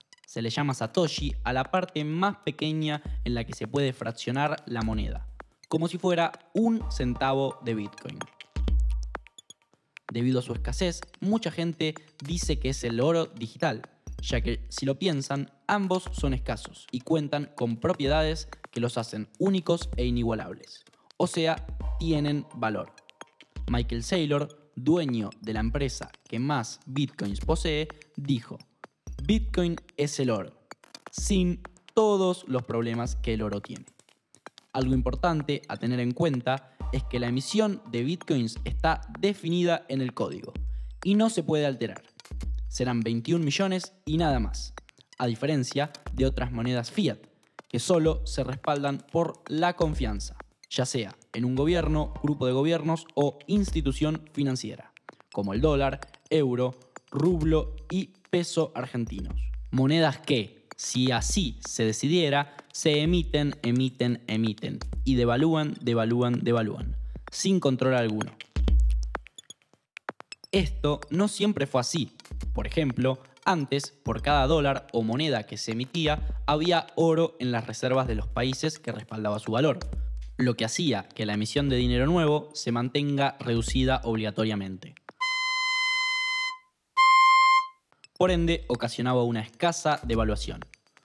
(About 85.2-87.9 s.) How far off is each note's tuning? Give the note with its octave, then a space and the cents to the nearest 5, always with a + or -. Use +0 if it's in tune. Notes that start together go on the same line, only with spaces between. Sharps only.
C6 -30
C6 +10